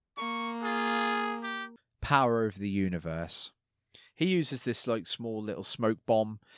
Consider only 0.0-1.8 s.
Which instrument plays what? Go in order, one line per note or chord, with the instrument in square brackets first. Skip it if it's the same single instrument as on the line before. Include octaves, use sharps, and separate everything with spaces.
[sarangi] A#3 [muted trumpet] C#6
[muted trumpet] F4 [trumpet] G#4
[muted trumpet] G4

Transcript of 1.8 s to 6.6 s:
power over the universe. He uses this like small little smoke bomb